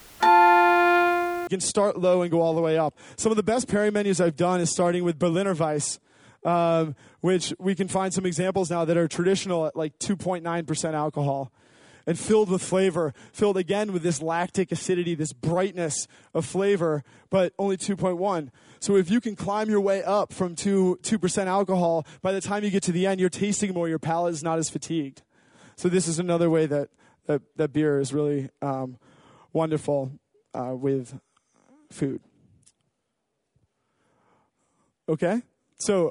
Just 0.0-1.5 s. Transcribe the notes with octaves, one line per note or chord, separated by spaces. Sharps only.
F4 A5